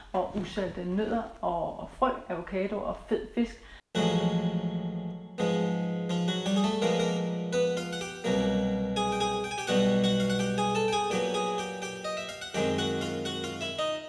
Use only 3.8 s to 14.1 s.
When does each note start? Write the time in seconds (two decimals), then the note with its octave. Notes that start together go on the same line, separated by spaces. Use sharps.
3.95 A1 A2 F3 F#3 G#3 F#4
5.38 G#2 F3 G#3 B3
6.10 F3 F4
6.28 F#3 F#4
6.46 G3 G4
6.56 G#4
6.64 A3 A4
6.82 A#2 F3 G#3 A#3 B3 A#4
6.99 A#3 A#4
7.53 B3 B4
7.77 F4 F5
7.93 F#5
8.01 G4 G5
8.24 C2 B2 F#3 A#3
8.96 G#4 G#5
9.12 G5
9.20 G#4 G#5
9.44 G5
9.51 G#5
9.58 G4 G5
9.67 B1 B2 G3 B3 F#4 F#5
10.04 F#4 F#5
10.20 F5
10.30 F#5
10.39 G4 G5
10.58 G#4 G#5
10.75 A4 A5
10.88 G5
10.93 G#4 G#5
11.10 A#2 F#3 B3 G4 G5
11.34 G#4 G#5
11.58 G4 G5
11.82 G4 G5
12.05 D#5
12.17 E5
12.29 F5
12.42 F#5
12.54 F#2 D#3 G#3 C4 G4 G5
12.78 F#4 F#5
13.01 F4 F5
13.25 F#4 F#5
13.44 F4 F5
13.61 E4 E5
13.79 D#4 D#5